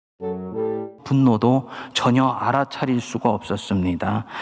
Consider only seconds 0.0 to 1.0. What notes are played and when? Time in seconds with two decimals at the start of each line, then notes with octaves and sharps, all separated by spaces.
0.21 F#2 F#3 A4
0.51 A2 G3 A4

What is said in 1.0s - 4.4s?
분노도 전혀 알아차릴 수가 없었습니다.